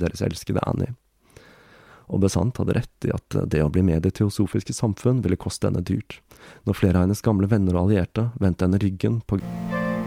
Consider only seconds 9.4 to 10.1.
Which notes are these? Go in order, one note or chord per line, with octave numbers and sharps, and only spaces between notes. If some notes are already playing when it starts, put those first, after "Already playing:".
Already playing: A#2 F3 A3
C5 D5